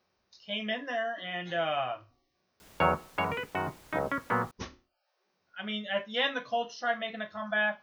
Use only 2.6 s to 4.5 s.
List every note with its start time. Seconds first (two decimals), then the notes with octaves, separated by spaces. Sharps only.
2.80 E2 D#3 F#3 C#5
3.18 F#2 E3 G#3 C#5
3.32 A#4
3.37 B4
3.55 F#2 D#3 G#3 F#4
3.93 C#2 C#3 F#3 D#4
4.12 C#4
4.30 A#2 F#3 A#3 B3